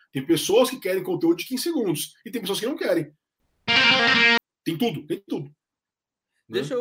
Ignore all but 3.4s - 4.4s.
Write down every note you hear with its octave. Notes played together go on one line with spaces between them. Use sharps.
A#3
C4
A#3
C4
A#3
C4
A#3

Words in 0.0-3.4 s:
Tem pessoas que querem conteúdo de 15 segundos. E tem pessoas que não querem.